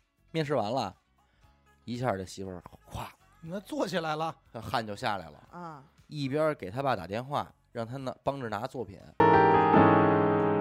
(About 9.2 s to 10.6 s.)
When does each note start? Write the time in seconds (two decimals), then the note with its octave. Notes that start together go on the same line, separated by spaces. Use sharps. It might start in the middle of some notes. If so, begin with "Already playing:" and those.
Already playing: G#2 E3 G#3 C#4 A4 A#4
9.33 G4
9.54 G#4
9.73 G#2 E3 G#3 C#4 A4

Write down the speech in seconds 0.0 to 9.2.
面试完了，一下这媳妇儿咵那坐起来了，汗就下来了，啊，一边给他爸打电话，让他呢帮着拿作品